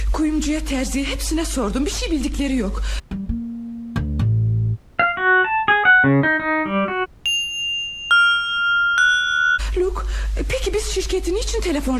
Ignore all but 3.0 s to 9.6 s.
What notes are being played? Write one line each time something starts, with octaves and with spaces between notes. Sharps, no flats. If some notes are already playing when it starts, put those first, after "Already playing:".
G3
A#3
D2
A1
F5
F#4
A5
G#4
F#5
C#3
D#4
D#4
G3
F#4
F7
F6
F#6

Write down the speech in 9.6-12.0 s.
Luke peki biz şirketi niçin telefon